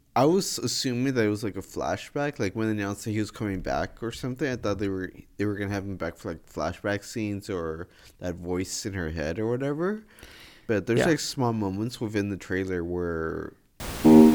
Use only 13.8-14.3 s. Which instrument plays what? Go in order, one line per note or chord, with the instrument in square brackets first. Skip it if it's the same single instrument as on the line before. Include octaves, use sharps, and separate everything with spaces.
[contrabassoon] D#2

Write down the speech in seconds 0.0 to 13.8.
I was assuming that it was like a flashback, like when they announced that he was coming back or something. I thought they were they were gonna have him back for like flashback scenes or that voice in her head or whatever. But there's Yeah. like small moments within the trailer where